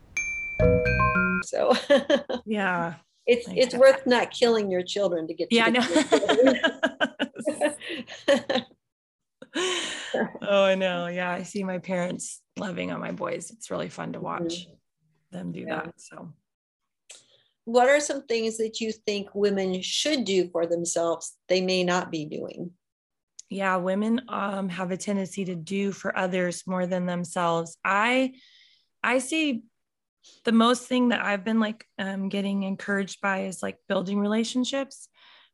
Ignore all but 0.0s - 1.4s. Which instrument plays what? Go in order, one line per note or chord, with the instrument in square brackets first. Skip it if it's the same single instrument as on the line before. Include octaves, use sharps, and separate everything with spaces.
[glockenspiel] D7
[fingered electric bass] A1 F2 [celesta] B4 D#5
[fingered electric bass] B1 [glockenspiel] G6 D7 D#7
[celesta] C6
[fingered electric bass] F#3 [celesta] F6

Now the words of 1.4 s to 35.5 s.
So yeah, it's it's worth not killing your children to get. To yeah, I know. oh, I know. Yeah, I see my parents loving on my boys. It's really fun to watch mm-hmm. them do yeah. that. So, what are some things that you think women should do for themselves they may not be doing? Yeah women um, have a tendency to do for others more than themselves. I i see the most thing that i've been like um, getting encouraged by is like building relationships.